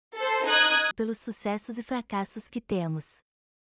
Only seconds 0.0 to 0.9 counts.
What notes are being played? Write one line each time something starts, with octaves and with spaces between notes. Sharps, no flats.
A4 C5
D#4 D#6 F#6 G#6